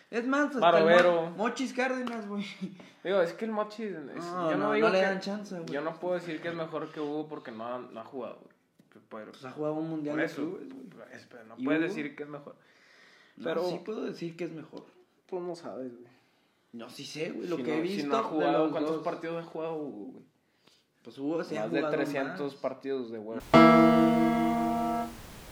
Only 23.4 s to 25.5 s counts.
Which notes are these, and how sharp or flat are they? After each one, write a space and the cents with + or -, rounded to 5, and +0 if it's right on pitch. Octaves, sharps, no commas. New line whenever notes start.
E3 -25 A#3 +0 E4 +0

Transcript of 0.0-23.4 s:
Es más, hasta Barovero. el Mo- Mochis Cárdenas, güey. Digo, es que el Mochi... es- No, yo no, no, digo no le que- dan chance, güey. Yo no puedo decir que es mejor que Hugo porque no ha, no ha jugado, güey. Pero, Pues ha jugado un mundial por de eso, clubes, güey. es- pero no ¿Y puedes Hugo? decir que es mejor. No, Pero- sí puedo decir que es mejor. Tú no sabes, güey. No, sí sé, güey. Lo Si que no- he visto Si no ha de jugado, los ¿cuántos dos. partidos ha jugado Hugo, güey? Pues hubo, sí ha más de jugado 300 más. partidos de huevo.